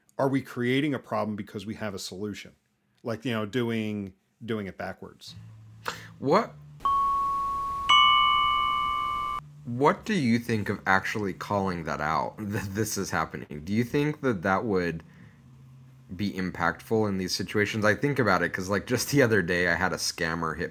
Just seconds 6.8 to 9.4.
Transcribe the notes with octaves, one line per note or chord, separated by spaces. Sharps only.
C#6
C6 D6 C#7 F#7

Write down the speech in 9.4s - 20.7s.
what do you think of actually calling that out that this is happening? Do you think that that would be impactful in these situations? I think about it because like just the other day I had a scammer hit